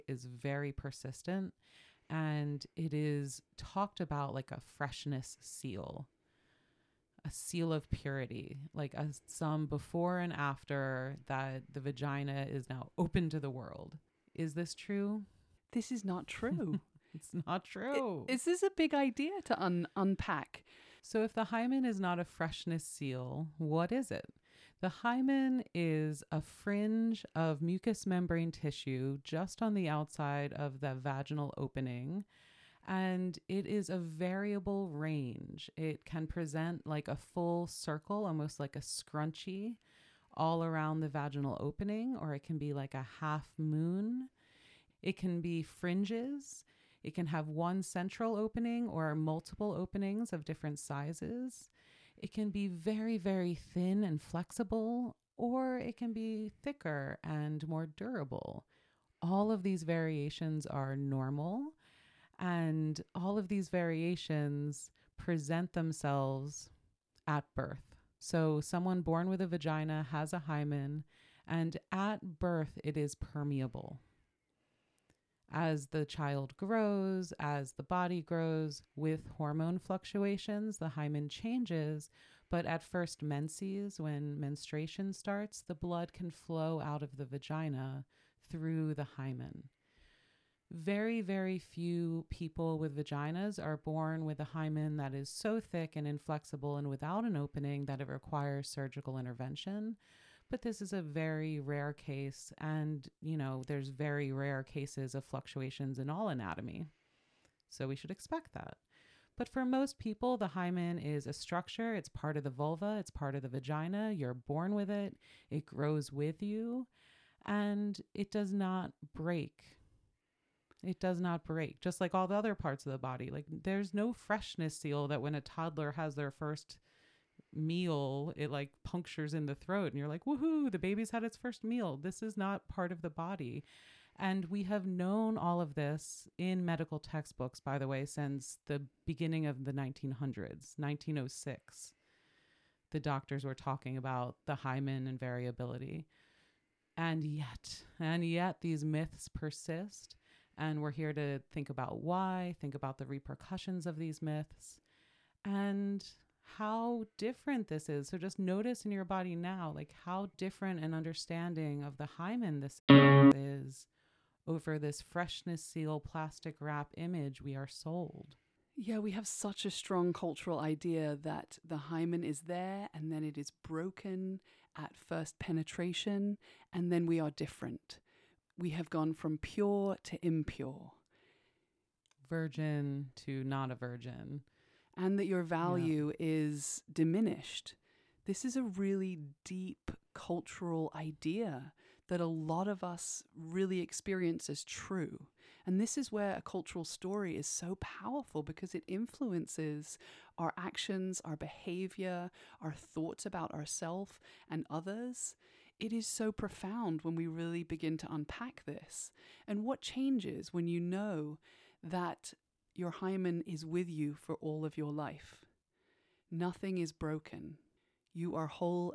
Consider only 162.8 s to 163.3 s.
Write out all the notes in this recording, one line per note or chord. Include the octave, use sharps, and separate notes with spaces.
C#3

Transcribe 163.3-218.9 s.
is over this freshness seal plastic wrap image we are sold. Yeah, we have such a strong cultural idea that the hymen is there and then it is broken at first penetration, and then we are different we have gone from pure to impure. Virgin to not a virgin. And that your value yeah. is diminished. This is a really deep cultural idea that a lot of us really experience as true. And this is where a cultural story is so powerful because it influences our actions, our behavior, our thoughts about ourselves and others it is so profound when we really begin to unpack this. And what changes when you know that your hymen is with you for all of your life? Nothing is broken. You are whole